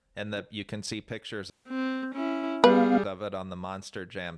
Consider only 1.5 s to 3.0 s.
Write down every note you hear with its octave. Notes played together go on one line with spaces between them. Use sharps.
C4
C#4 E4
G3 B3 G#4 B4 F5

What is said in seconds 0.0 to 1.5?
and that you can see pictures